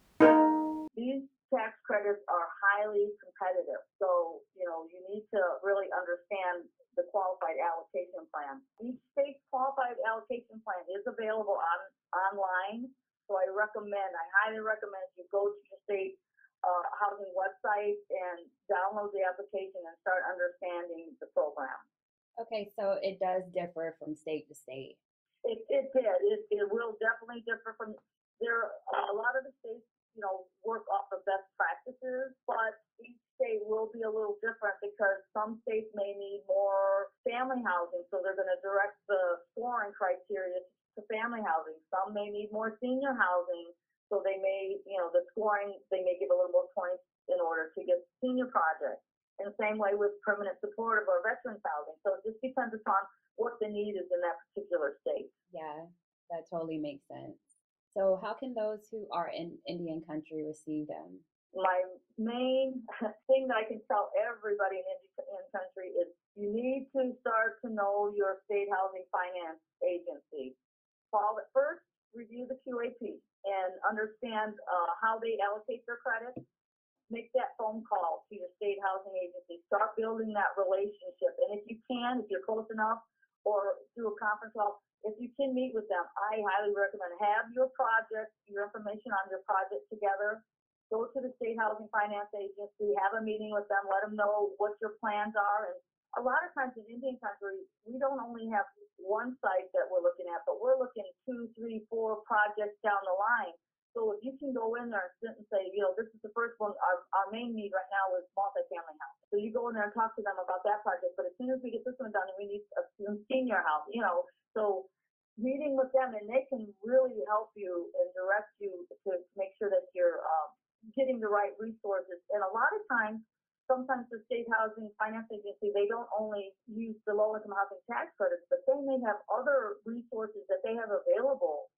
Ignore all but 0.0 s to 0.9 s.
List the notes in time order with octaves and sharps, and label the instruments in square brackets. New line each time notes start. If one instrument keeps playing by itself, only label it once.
[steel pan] D#4 A#4